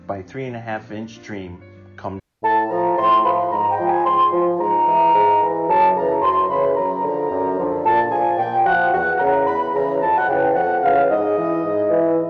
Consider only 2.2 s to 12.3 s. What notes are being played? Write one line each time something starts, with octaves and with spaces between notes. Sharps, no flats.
A2 A5
F3 A#5
A2 C6
F3 B5
G#2 A#5
G5
F3
G#5
G#2 C6
F3
G#2 A#5
E3
G#2
E3
F#2 A5
C#3 E3 A#5
F#2 C6
C#3 E3 B5
F#2 A#5
D3 F3
F#2
D3 F3
A#2 A5
F3 G#5
A#2 G5
F3 F#5
E2 F#5
C#3 E3 A#5
E2 B5
C#3 E3 A#5
F2 A5
F#5
C#3 E3 G5
F2 F#5
C#3 E3 F5
G#2 D#5
E3
G#2
E3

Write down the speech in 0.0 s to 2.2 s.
by three and a half inch dream come